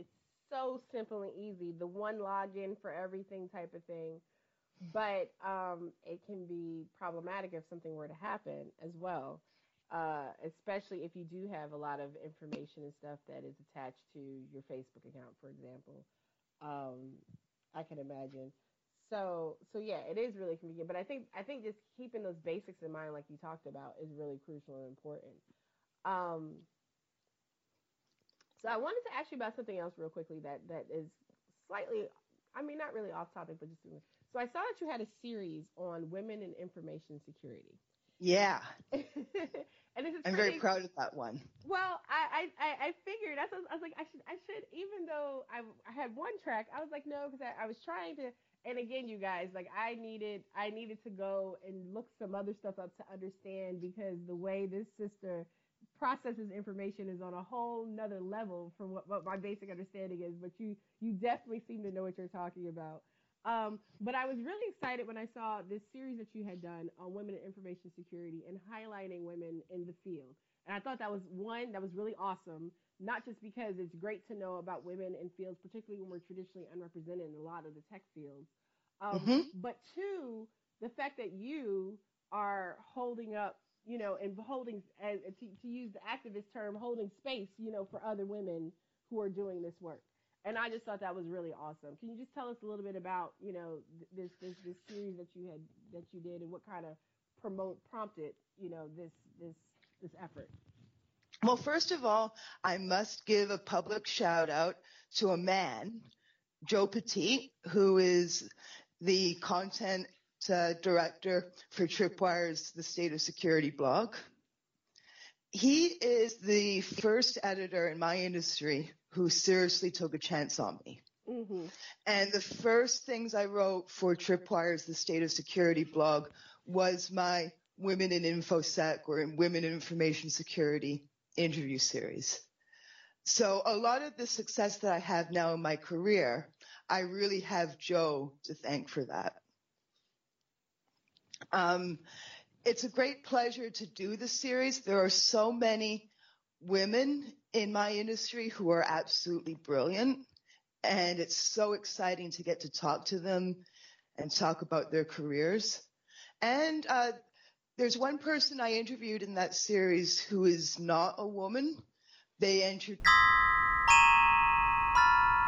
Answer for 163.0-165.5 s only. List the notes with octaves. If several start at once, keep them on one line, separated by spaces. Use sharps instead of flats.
C6 D#6 E6 G#6 A#6 B6
A#5 C#6 G#6 D#7 E7 F#7
B5 F6 A6